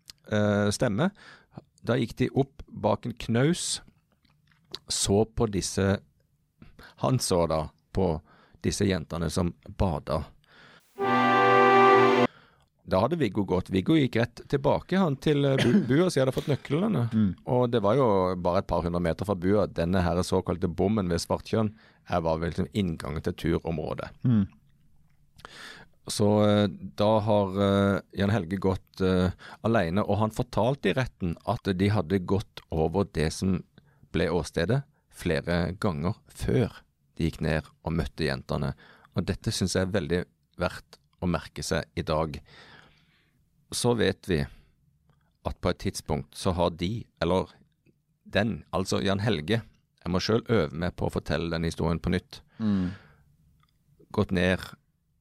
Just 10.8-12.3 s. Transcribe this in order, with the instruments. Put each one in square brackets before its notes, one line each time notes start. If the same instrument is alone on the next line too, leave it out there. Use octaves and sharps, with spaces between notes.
[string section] B2 B3 D4 F4 [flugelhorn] G4